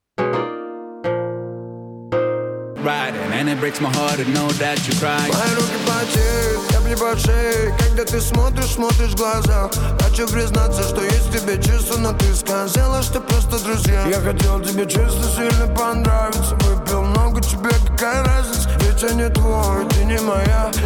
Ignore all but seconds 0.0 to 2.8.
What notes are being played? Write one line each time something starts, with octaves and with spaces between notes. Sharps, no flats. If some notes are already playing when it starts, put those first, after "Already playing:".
B2 G#3 C#4
A#3 D#4 F4 D5
A#2 F3
A#2 C4 D#4 C5